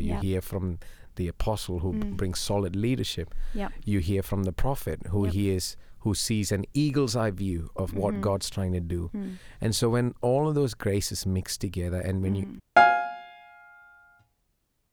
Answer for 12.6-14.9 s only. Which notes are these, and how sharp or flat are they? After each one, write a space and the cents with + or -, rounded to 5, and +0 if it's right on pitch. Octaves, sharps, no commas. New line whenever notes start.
F5 +10 G#5 +0